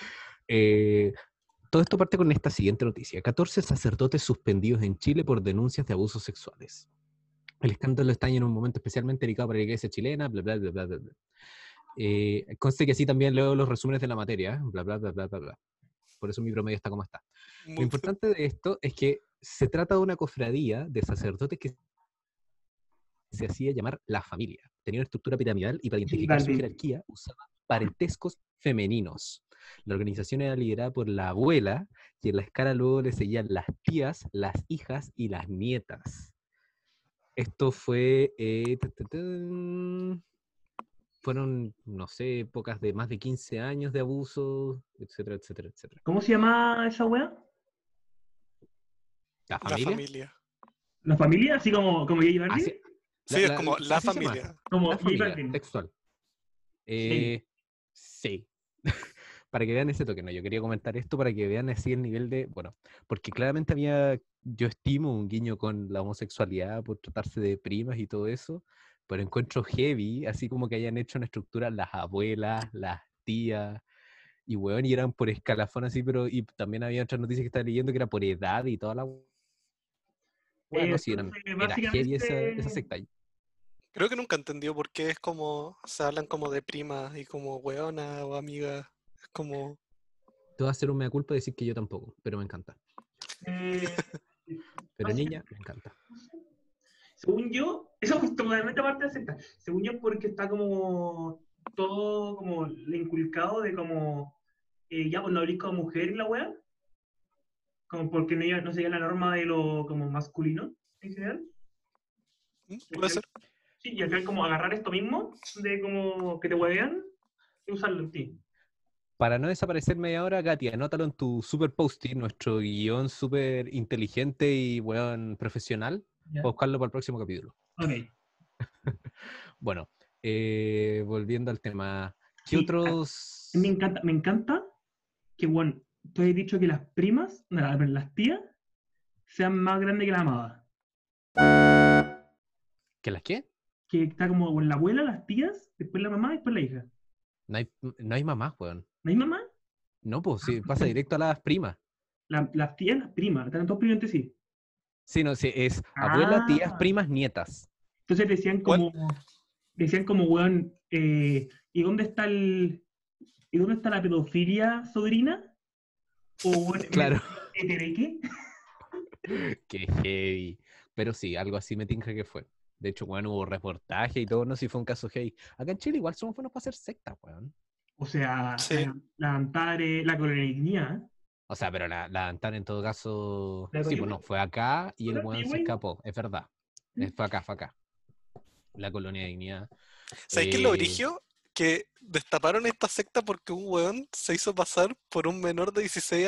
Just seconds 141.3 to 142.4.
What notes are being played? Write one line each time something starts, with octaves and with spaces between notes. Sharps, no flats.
D2 F#5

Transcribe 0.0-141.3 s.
Eh, todo esto parte con esta siguiente noticia. 14 sacerdotes suspendidos en Chile por denuncias de abusos sexuales. El escándalo está en un momento especialmente delicado para la iglesia chilena, bla, bla, bla, bla, bla. Eh, conste que así también leo los resúmenes de la materia, ¿eh? bla, bla, bla, bla, bla, bla. Por eso mi promedio está como está. Lo importante de esto es que se trata de una cofradía de sacerdotes que se hacía llamar la familia. Tenía una estructura piramidal y para identificar su jerarquía usaba parentescos femeninos. La organización era liderada por la abuela y en la escala luego le seguían las tías, las hijas y las nietas. Esto fue... eh, ta, ta, tan, fueron, no sé, épocas de más de 15 años de abuso, etcétera, etcétera, etcétera. ¿Cómo se llama esa wea? ¿La La familia? familia. ¿La familia? Así como, como J Balvin. Así- Sí, es como la familia. Como La familia, textual. Eh, sí. para que vean ese toque, no, yo quería comentar esto para que vean así el nivel de, bueno, porque claramente había, yo estimo un guiño con la homosexualidad por tratarse de primas y todo eso, pero encuentro heavy, así como que hayan hecho una estructura las abuelas, las tías, Y weón, y eran por escalafón así, pero y también había otras noticias que estaba leyendo que era por edad y toda la weá. Eh, no, sí, eran- era heavy esa, esa secta. ahí. Creo que nunca entendió por qué es como, se hablan como de prima y como weona o amiga. Es como, Te voy a hacer un mea culpa y decir que yo tampoco, pero me encanta. Eh, Pero niña, me encanta. según yo, eso es totalmente aparte de la secta. Según yo, porque está como todo como le inculcado de como eh, ya pues no hablís como mujer en la wea. Como porque no, no sería la norma de lo como masculino en general. ¿mm? puede ser. Sí, y al final como agarrar esto mismo, de como que te huevean, y usarlo en ti. Para no desaparecer media hora, Katy, anótalo en tu super post nuestro guion súper inteligente y weón profesional, para buscarlo para el próximo capítulo. Ok. Bueno, eh, volviendo al tema, ¿qué Sí, otros? Me encanta, me encanta que, bueno, tú has dicho que las primas, no, las tías, sean más grandes que la amada.